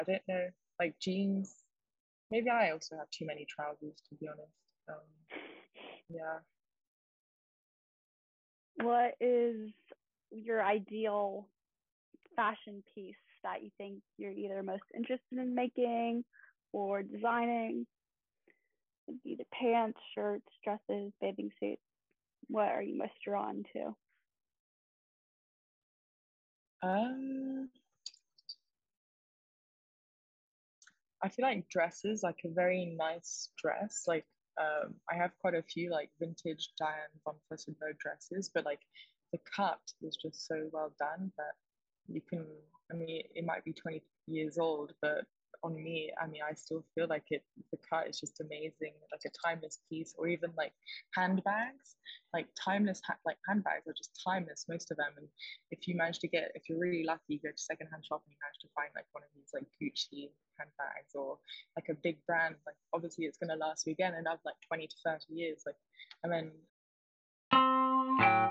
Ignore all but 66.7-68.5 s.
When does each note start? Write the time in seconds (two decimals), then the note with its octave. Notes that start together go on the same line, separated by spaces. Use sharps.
67.53 C4
68.19 A2 F#3 G5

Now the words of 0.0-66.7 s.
don't know, like jeans. Maybe I also have too many trousers, to be honest. Um, yeah. What is your ideal fashion piece that you think you're either most interested in making or designing? Either pants, shirts, dresses, bathing suits. What are you most drawn to? Um, I feel like dresses, like a very nice dress. Like um, I have quite a few like vintage Diane von Furstenberg dresses, but like the cut is just so well done that you can. I mean, it might be twenty years old, but on me i mean i still feel like it the cut is just amazing like a timeless piece or even like handbags like timeless ha- like handbags are just timeless most of them. And if you manage to get if you're really lucky you go to secondhand shop and you manage to find like one of these like gucci handbags or like a big brand like obviously it's going to last you again another like 20 to 30 years like and then